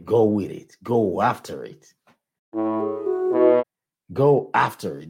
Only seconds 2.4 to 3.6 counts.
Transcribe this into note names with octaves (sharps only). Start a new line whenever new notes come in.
A2 E4
G#4
F#4
B2 E4